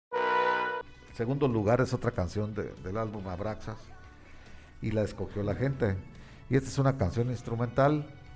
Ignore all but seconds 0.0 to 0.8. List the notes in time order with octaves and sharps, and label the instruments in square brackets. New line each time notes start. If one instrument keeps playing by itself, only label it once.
[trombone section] B1 A#4 B4